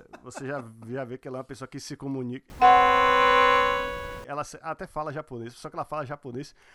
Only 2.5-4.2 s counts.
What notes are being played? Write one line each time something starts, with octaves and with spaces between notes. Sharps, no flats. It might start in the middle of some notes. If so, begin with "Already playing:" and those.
C4 B4 C#5 F#5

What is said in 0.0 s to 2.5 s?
Você já, já vê que ela é uma pessoa que se comunica.